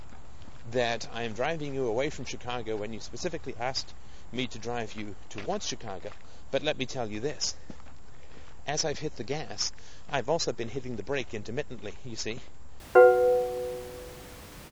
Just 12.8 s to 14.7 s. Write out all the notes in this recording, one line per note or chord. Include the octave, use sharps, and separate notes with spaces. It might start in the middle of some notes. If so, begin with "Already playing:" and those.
F#4 B4 F#5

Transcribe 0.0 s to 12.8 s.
that I am driving you away from Chicago when you specifically asked me to drive you towards Chicago. But let me tell you this. As I've hit the gas, I've also been hitting the brake intermittently, you see.